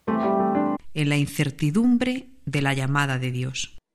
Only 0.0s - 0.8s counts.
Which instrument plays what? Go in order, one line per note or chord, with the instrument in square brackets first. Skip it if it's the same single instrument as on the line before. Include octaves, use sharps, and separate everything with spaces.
[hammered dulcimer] E3 C4 G4 C5 [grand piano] A3
[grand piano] G3
A3
D4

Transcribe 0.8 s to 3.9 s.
en la incertidumbre de la llamada de Dios.